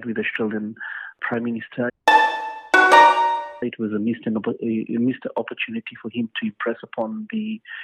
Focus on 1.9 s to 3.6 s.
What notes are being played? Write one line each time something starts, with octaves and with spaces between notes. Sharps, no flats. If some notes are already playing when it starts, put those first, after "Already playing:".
A5
F#4
D5 A#5